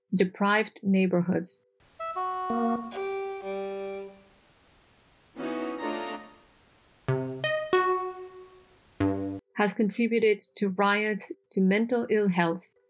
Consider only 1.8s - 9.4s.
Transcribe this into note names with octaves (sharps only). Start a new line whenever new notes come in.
E5
F#4
A#3
G4
G3
E3 B3 C#4 D#4 E4 F#4
A3 D4 F4 C#5 D#5 A#5
C3
D#5
F#4
G2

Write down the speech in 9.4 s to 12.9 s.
has contributed to riots, to mental ill health,